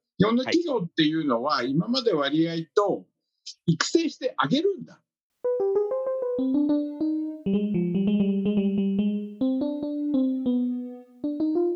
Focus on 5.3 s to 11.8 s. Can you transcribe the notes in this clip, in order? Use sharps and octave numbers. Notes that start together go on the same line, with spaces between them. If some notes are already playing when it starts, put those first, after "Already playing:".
B4
G4
G#4
C5
C5
B4
C4
D4
D4
D#4
G3
G#3
F3
G3
G#3
G3
G#3
G3
G3
G#3
C4
D4
D4
C4
B3
D4
D#4
F4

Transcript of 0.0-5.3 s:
日本の企業っていうのは、今まで割合と育成してあげるんだ。